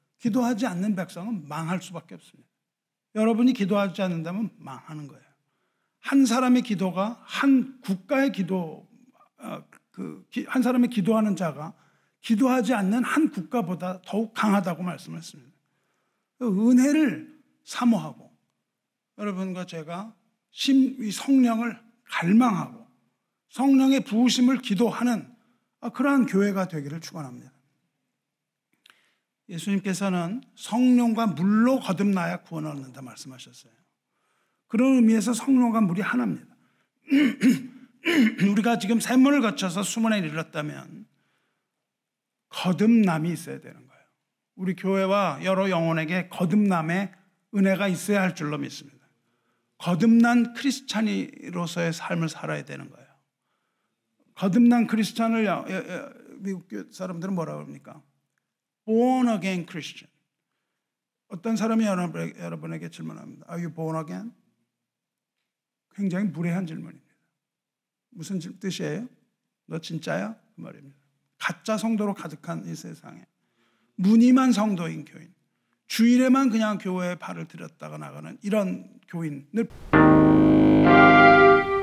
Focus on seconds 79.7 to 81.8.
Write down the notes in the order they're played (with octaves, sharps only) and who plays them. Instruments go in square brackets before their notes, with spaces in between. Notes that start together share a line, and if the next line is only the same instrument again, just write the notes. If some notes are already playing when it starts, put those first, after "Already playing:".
[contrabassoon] G#1 [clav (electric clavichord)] D#2 D#3 D4
[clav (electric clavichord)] F3 [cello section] G4 [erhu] F5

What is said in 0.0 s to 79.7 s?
기도하지 않는 백성은 망할 수밖에 없습니다. 여러분이 기도하지 않는다면 망하는 거예요. 한 사람의 기도가 한 국가의 기도, 어, 그, 한 사람의 기도하는 자가 기도하지 않는 한 국가보다 더욱 강하다고 말씀했습니다. 은혜를 사모하고 여러분과 제가 심, 성령을 갈망하고 성령의 부으심을 기도하는 그러한 교회가 되기를 축원합니다. 예수님께서는 성령과 물로 거듭나야 구원을 얻는다 말씀하셨어요. 그런 의미에서 성령과 물이 하나입니다. 우리가 지금 샘문을 거쳐서 수문에 이르렀다면 거듭남이 있어야 되는 거예요. 우리 교회와 여러 영혼에게 거듭남의 은혜가 있어야 할 줄로 믿습니다. 거듭난 크리스찬이로서의 삶을 살아야 되는 거예요. 거듭난 크리스찬을 미국 사람들은 뭐라고 합니까? born again Christian. 어떤 사람이 여러분에게 질문합니다. Are you born again? 굉장히 무례한 질문입니다. 무슨 뜻이에요? 너 진짜야? 그 말입니다. 가짜 성도로 가득한 이 세상에 무늬만 성도인 교인, 주일에만 그냥 교회에 발을 들였다가 나가는 이런 교인을